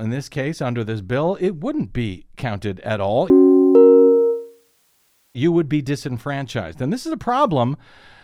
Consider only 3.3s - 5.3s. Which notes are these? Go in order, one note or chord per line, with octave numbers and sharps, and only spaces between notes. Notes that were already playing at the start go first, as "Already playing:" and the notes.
Already playing: C#4 F#4
A#4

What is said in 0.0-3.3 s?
In this case, under this bill, it wouldn't be counted at all.